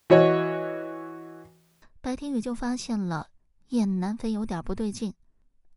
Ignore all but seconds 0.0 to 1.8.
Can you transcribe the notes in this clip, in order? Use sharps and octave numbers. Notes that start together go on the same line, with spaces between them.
E3 F#4 C#5 D#5